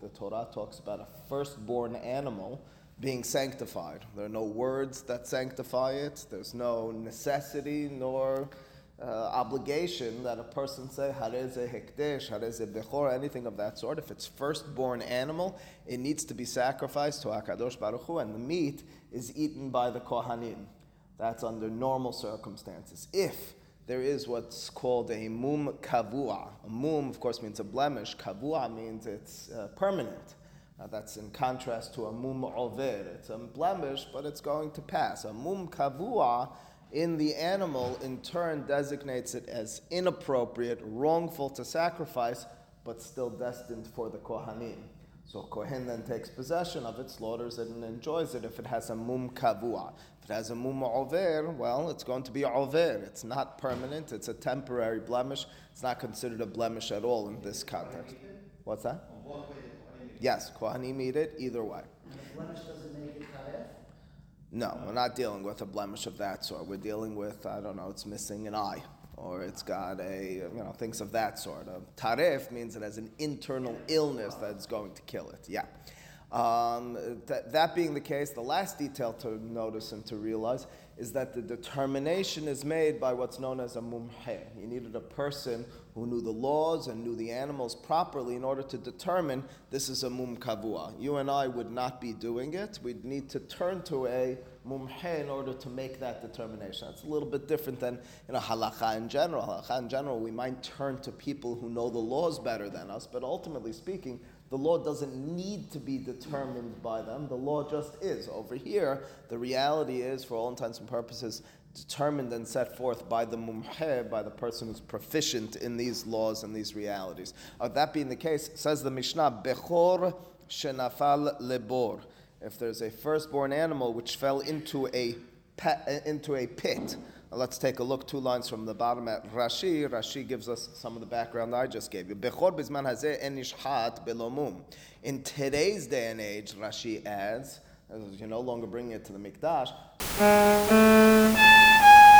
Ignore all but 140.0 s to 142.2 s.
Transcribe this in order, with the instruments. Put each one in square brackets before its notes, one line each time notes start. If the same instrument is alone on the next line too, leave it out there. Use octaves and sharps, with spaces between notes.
[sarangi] G#3
A3
A5
G#5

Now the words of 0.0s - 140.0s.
The Torah talks about a firstborn animal being sanctified. There are no words that sanctify it, there's no necessity nor uh, obligation that a person say hareze hekdesh, hareze bechor, anything of that sort. If it's firstborn animal, it needs to be sacrificed to Hakadosh Baruch Hu, and the meat is eaten by the kohanim. That's under normal circumstances. If there is what's called a mum kavua. A mum, of course, means a blemish. Kavua means it's uh, permanent. Now, that's in contrast to a mum over. It's a blemish, but it's going to pass. A mum kavua in the animal in turn designates it as inappropriate, wrongful to sacrifice, but still destined for the Kohanim. So Kohen then takes possession of it, slaughters it, and enjoys it if it has a mum kavua. If it has a mum over, well, it's going to be over. It's not permanent, it's a temporary blemish. It's not considered a blemish at all in this context. What's that? Yes, Kohanim eat it either way. blemish doesn't make it no, we're not dealing with a blemish of that sort. We're dealing with, I don't know, it's missing an eye, or it's got a, you know, things of that sort. A tarif means it has an internal illness that's going to kill it. Yeah. Um, that, that being the case, the last detail to notice and to realize is that the determination is made by what's known as a mumhe. You needed a person who knew the laws and knew the animals properly in order to determine this is a mum kavua. You and I would not be doing it. We'd need to turn to a mumhe in order to make that determination. It's a little bit different than you know, halacha in general. Halacha in general, we might turn to people who know the laws better than us, but ultimately speaking, the law doesn't need to be determined by them. The law just is. Over here, the reality is, for all intents and purposes, determined and set forth by the mumhe, by the person who's proficient in these laws and these realities. Uh, that being the case, says the Mishnah, Bechor shenafal lebor. If there's a firstborn animal which fell into a, into a pit, Let's take a look two lines from the bottom at Rashi. Rashi gives us some of the background I just gave you. Bechor hazeh belomum. In today's day and age, Rashi adds, you're no longer bringing it to the mikdash.